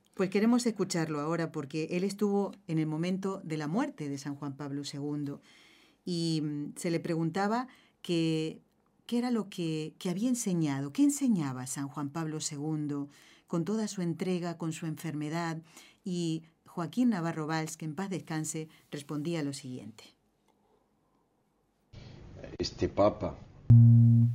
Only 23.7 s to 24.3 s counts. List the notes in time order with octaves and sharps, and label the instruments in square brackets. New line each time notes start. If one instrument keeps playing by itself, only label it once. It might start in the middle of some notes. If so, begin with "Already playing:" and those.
Already playing: [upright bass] A#2